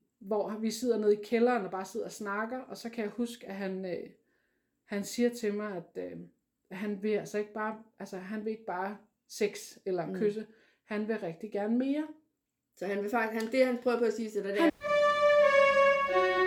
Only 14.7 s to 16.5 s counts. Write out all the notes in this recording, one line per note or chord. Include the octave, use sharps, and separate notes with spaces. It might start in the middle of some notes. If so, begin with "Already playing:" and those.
D5
C#5
F#4